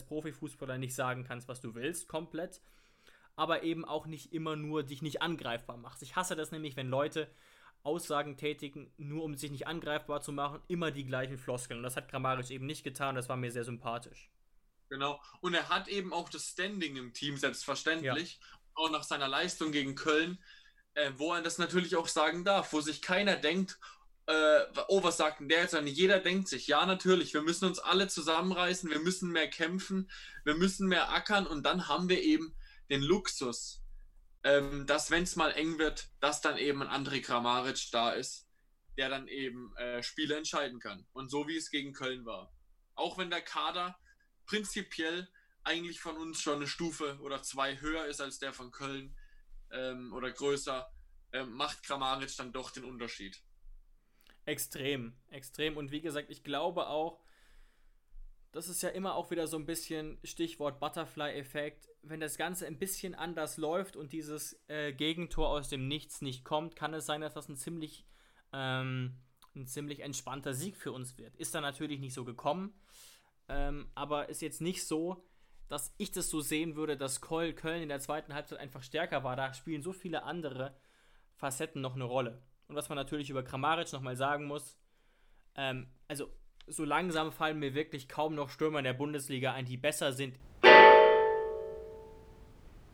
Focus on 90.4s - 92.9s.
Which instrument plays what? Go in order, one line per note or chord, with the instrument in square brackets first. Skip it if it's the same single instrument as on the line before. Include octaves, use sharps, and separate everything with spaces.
[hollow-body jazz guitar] F#4 G4 A4 B4 C#5 D#5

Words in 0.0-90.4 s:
Profifußballer nicht sagen kannst, was du willst, komplett, aber eben auch nicht immer nur dich nicht angreifbar machst. Ich hasse das nämlich, wenn Leute Aussagen tätigen, nur um sich nicht angreifbar zu machen, immer die gleichen Floskeln. Und das hat Grammarisch eben nicht getan, das war mir sehr sympathisch. Genau. Und er hat eben auch das Standing im Team, selbstverständlich. Auch nach seiner Leistung gegen Köln, äh, wo er das natürlich auch sagen darf, wo sich keiner denkt, äh, oh, was sagt denn der jetzt? Sondern jeder denkt sich, ja, natürlich, wir müssen uns alle zusammenreißen, wir müssen mehr kämpfen, wir müssen mehr ackern und dann haben wir eben den Luxus, ähm, dass, wenn es mal eng wird, dass dann eben ein André Kramaric da ist, der dann eben äh, Spiele entscheiden kann. Und so wie es gegen Köln war. Auch wenn der Kader prinzipiell eigentlich von uns schon eine Stufe oder zwei höher ist als der von Köln ähm, oder größer, ähm, macht Kramaric dann doch den Unterschied. Extrem, extrem. Und wie gesagt, ich glaube auch, das ist ja immer auch wieder so ein bisschen Stichwort Butterfly-Effekt. Wenn das Ganze ein bisschen anders läuft und dieses äh, Gegentor aus dem Nichts nicht kommt, kann es sein, dass das ein ziemlich, ähm, ein ziemlich entspannter Sieg für uns wird. Ist dann natürlich nicht so gekommen, ähm, aber ist jetzt nicht so, dass ich das so sehen würde, dass Köln in der zweiten Halbzeit einfach stärker war. Da spielen so viele andere Facetten noch eine Rolle. Und was man natürlich über Kramaric nochmal sagen muss, ähm, also so langsam fallen mir wirklich kaum noch Stürmer in der Bundesliga ein, die besser sind,